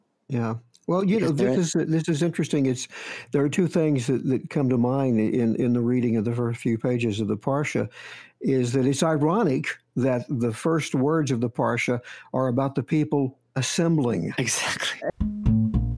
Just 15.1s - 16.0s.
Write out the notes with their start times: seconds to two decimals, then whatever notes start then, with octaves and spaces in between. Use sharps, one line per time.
15.20 G#3
15.46 A2
15.74 A#1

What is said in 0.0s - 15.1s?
Yeah. Well, you know, this is this is interesting. It's there are two things that, that come to mind in in the reading of the first few pages of the parsha, is that it's ironic that the first words of the parsha are about the people assembling. Exactly.